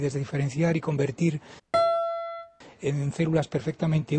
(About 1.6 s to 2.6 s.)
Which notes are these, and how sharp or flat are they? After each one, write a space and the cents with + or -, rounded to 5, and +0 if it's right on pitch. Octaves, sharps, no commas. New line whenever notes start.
E5 +30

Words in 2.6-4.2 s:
en células perfectamente